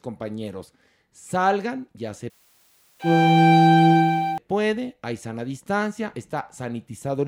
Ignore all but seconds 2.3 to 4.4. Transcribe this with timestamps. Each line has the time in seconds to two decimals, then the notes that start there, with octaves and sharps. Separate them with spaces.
3.04 E3 G5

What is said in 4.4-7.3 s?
puede, hay sana distancia, está sanitizado el